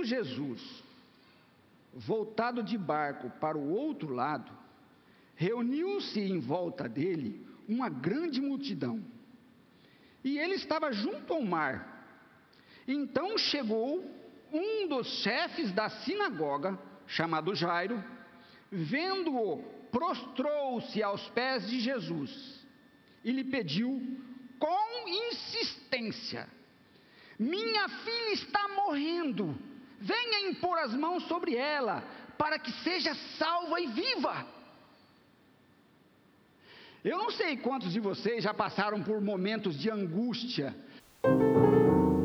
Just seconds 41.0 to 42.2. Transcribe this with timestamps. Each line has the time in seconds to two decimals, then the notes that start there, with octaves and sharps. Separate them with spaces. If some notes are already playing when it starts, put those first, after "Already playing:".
41.24 C2 C3 D#3 C5
41.40 A4
41.54 E1 E2 C3 D#3 F#3 A4
41.63 G#4
41.72 A4
41.85 E2 C3 D#3 F#3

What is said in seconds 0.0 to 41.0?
Jesus voltado de barco para o outro lado, reuniu-se em volta dele uma grande multidão. E ele estava junto ao mar. Então chegou um dos chefes da sinagoga, chamado Jairo, vendo-o, prostrou-se aos pés de Jesus e lhe pediu com insistência: Minha filha está morrendo, venha impor as mãos sobre ela, para que seja salva e viva. Eu não sei quantos de vocês já passaram por momentos de angústia,